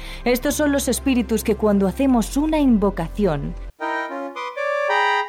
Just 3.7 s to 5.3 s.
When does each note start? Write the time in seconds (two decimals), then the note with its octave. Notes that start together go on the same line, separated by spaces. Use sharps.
3.81 D#4 E4 A#4 D#5 G5
4.09 C#4 F4
4.36 B4 C6 D6 D#6
4.57 C#5 D5 D6
4.89 G#4 G5 A#5 B5